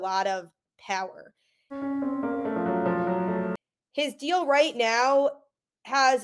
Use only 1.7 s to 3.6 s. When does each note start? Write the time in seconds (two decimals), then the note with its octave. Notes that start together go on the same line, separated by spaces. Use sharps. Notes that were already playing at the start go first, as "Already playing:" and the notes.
Already playing: C#4
1.82 C#4
2.02 C4
2.23 A#3
2.45 A3
2.56 F3
2.66 F#3
2.86 F3
3.07 F#3
3.28 A3